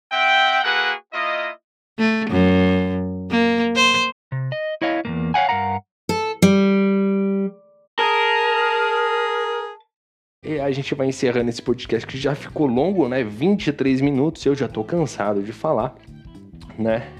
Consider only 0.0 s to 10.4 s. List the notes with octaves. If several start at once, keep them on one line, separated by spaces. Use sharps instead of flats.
C4 E5 F#5 G5
A#3 F#4 G#4 A4 B4 F#5
A#3 E4 F4 D#5
A3
F#2
A#3
C5
C3
D#5
E4 C#5 D#5 F5
E2 G2 A#3
C#5 F5 F#5 G#5
G2 A#4 F5 F#5 A#5
A4
G3
G#4 A#4 A5